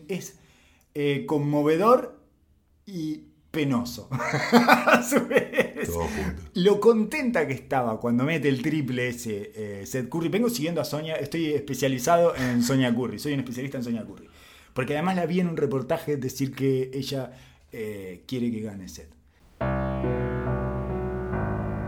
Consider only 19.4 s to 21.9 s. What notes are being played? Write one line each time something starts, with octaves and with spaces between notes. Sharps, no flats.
C2
B2
C2
F#3
G#1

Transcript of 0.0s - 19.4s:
es eh, conmovedor y penoso. A su vez. Lo contenta que estaba cuando mete el triple ese eh, Seth Curry. Vengo siguiendo a Sonia, estoy especializado en Sonia Curry, soy un especialista en Sonia Curry. Porque además la vi en un reportaje decir que ella eh, quiere que gane Seth.